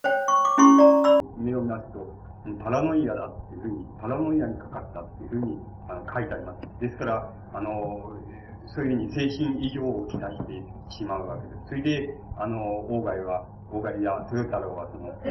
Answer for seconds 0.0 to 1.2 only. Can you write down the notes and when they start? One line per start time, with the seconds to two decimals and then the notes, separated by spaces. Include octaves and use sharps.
0.04 C5 C#5 G5
0.28 C#6
0.45 D6
0.58 C#4 E4 G4 C6 C#6
0.78 D5 A#5
1.04 D5 B5 E6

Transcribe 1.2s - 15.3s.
目を見ますと、パラノイアだっていうふうに、パラノイアにかかったっていうふうにあの書いてあります。ですから、あの、そういうふうに精神異常をきたしてしまうわけです。それで、あの、大外は、大外や豊太郎は、その、